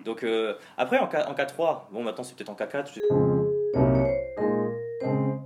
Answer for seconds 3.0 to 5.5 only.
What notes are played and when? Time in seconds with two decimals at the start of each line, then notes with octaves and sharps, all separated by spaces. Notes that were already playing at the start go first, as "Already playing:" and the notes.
Already playing: G#4
3.10 F2 C#3 F3 G#3
3.73 C2 C3 F#3 A#3 D#4 C#5
3.95 C#5
4.05 C5
4.37 A#2 G#3 D#4 G#4 A#4
5.00 C#3 G#3 C4 C5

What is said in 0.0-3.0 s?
Donc euh, après en, K, en K3, bon maintenant c'est peut-être en K4, je sais